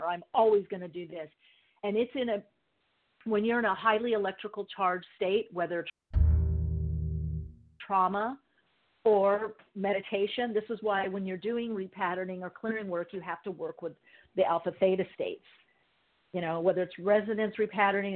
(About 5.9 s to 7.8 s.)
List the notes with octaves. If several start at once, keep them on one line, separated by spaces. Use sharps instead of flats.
A1 D#2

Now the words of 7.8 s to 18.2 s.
trauma or meditation, this is why when you're doing repatterning or clearing work, you have to work with the alpha theta states. You know, whether it's resonance repatterning,